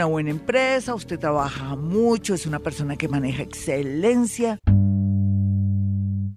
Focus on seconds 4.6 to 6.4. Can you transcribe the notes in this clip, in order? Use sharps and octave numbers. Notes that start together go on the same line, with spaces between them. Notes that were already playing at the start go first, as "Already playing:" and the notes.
G2